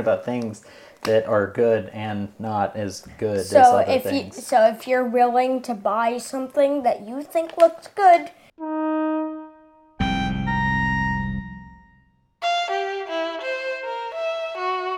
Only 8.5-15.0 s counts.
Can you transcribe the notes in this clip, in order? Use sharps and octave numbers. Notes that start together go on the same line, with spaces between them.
D#4
F1 C2 G#2 G5
A#5
F5
G4
E4
C5
A#4
E5
F#4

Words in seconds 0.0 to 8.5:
about things that are good and not as good as So other if things. you, so if you're willing to buy something that you think looks good,